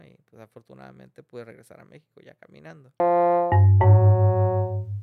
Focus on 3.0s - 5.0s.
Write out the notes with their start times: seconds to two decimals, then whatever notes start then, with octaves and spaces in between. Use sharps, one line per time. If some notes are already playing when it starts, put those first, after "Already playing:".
Already playing: F3
3.52 G2
3.81 G#2 F#3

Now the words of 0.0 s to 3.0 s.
Y pues afortunadamente pude regresar a México ya caminando.